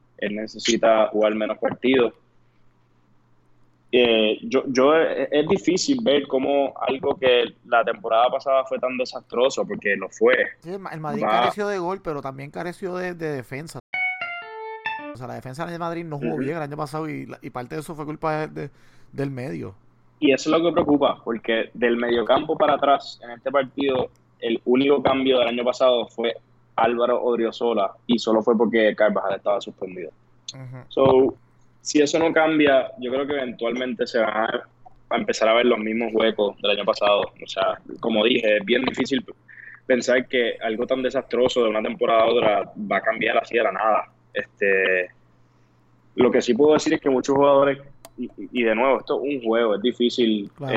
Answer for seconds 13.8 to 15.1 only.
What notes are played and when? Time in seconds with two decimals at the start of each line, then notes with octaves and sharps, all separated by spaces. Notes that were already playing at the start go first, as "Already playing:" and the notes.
13.94 F#5
14.21 F5
14.42 A4
14.86 A5
14.99 D4